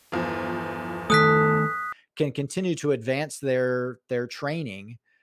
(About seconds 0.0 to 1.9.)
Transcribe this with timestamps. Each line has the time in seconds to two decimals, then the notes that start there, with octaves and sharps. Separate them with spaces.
0.12 G1 E2 F3
1.10 D#3 A3 A4 D#6 F#6 B6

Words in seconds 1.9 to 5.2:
can continue to advance their their training